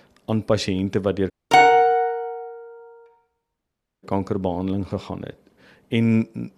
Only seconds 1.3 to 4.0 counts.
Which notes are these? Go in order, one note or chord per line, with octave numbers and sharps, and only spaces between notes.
A#4 F#5